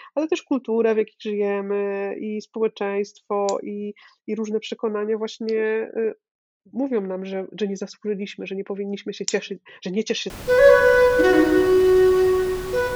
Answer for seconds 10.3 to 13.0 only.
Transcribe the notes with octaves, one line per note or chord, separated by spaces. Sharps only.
B4
C#5
B4
D#4
F#4
D#4
F#4
B4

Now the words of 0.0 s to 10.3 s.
ale też kultura, w jakiej żyjemy, i społeczeństwo, i, i różne przekonania właśnie y, mówią nam, że, że nie zasłużyliśmy, że nie powinniśmy się cieszyć, że nie ciesz się